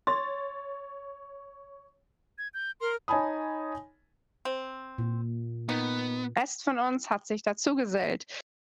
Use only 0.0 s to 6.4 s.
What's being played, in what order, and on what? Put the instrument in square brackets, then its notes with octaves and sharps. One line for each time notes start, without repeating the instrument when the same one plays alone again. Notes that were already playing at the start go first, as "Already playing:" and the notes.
[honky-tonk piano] C#5 A6 [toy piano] C6
[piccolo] G#6
G6
[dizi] A#4 [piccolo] C6
[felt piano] D#4 C#5 G#5 A5 B5 D#6
[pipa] C4
[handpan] A#2
[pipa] D#3 [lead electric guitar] B3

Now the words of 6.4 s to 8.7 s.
Rest von uns hat sich dazu gesellt.